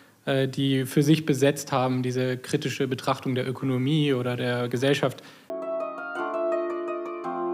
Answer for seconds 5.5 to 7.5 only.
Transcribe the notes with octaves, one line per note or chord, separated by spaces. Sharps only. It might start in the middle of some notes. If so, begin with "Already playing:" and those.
Already playing: F#3 A3 C#4 E4
E5
D#5
F5
A3 D4 F4 F#5
E5
D#5
D5
D#5
D5
F3 A3 C4